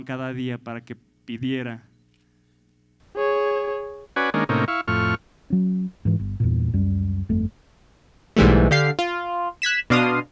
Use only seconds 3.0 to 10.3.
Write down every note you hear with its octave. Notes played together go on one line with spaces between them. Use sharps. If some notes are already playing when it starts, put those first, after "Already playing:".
G#4 C#5
C#4 F#4 B4 D5 G#5
D#3 G#3 A#3 C#4 D4
A2 C3 A#3 C#4 D#4
E4 F5 C#6
F2 A2 C#6 F6
F#3 C#4
G#2 E3
G1
E2 G2 A#2
C#2 F#2 G3
G1 F2 A3
B1 G#2 E3 G3 A3
D3 G4 F5 C7
F4
F#6 G#6 B6 E7
B2 D4 F5 C6 D#6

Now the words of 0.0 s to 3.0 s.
cada día para que pidiera